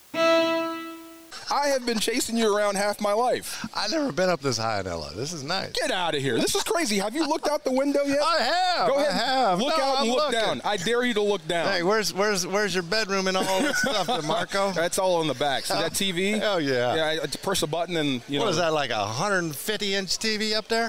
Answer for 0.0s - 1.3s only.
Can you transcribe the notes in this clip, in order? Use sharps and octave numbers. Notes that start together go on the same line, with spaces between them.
E4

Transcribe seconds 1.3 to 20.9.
I have been chasing you around half my life. I've never been up this high in LA. This is nice. Get out of here. This is crazy. Have you looked out the window yet? I have. Go ahead. I have. Look No, out and I'm look looking. down. I dare you to look down. Hey, where's where's where's your bedroom and all this stuff, Marco? That's all on the back. See that TV? Oh yeah. Yeah, I, I press a button and you know. What is that like a 150 inch TV up there?